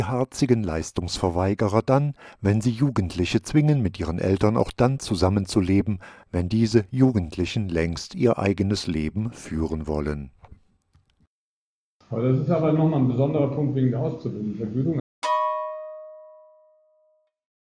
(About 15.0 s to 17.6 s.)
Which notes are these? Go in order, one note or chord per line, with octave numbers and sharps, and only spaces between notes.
D#5 B5 C#6